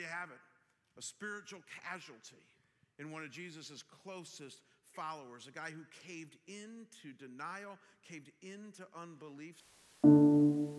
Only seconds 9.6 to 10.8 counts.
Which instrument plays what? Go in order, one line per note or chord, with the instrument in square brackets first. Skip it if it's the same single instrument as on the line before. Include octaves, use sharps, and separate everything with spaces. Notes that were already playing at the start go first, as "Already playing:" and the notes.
[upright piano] D3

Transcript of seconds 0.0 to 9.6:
have it a spiritual casualty in one of Jesus' closest followers, a guy who caved into denial, caved into unbelief.